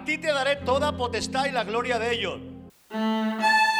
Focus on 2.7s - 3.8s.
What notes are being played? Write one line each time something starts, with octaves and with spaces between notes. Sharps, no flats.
A3
A5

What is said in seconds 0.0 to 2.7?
ti te daré toda potestad y la gloria de ellos,